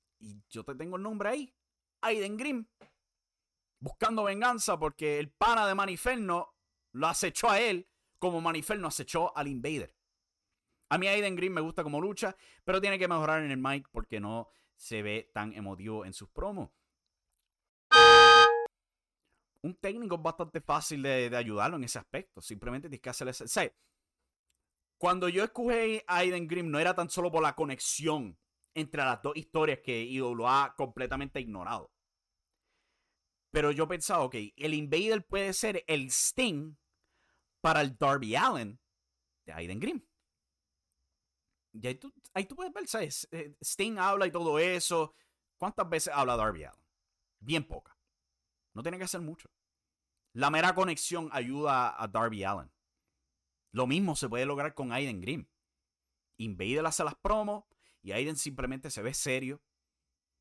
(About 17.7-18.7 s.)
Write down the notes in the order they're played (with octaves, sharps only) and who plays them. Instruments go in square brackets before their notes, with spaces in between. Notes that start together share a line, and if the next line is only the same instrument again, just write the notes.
[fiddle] A#4 G#5 [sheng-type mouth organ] D#6 G6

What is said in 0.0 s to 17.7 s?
Y yo te tengo el nombre ahí, Aiden Grimm, buscando venganza porque el pana de Maniferno lo acechó a él como Maniferno acechó al Invader. A mí Aiden Grimm me gusta como lucha, pero tiene que mejorar en el mic porque no se ve tan emotivo en sus promos.